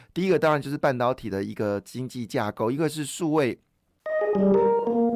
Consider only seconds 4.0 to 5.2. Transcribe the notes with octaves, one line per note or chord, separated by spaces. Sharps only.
D#5
G#4
G3
A#4
A#3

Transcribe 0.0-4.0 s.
第一个当然就是半导体的一个经济架构，一个是数位